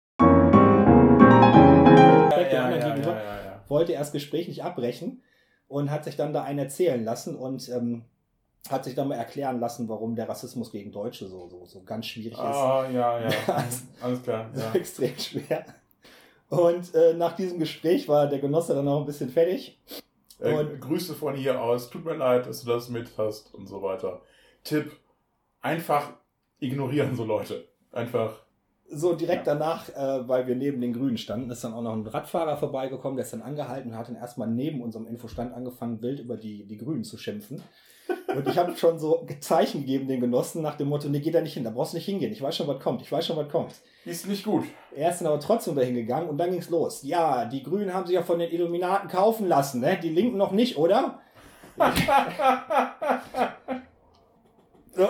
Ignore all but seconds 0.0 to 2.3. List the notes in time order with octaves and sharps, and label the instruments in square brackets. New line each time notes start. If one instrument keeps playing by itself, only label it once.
[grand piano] F2 E3 A#3 C#4 C#6
G#2 G3 C4 C#6
E2 C#3 E3 A#3
A#2 G3 C4 C#6
A#5
G#5
F2 C#3 E3 G3 C#4 G5
C#3 E3 G#3 C4 G#5
G5
A#4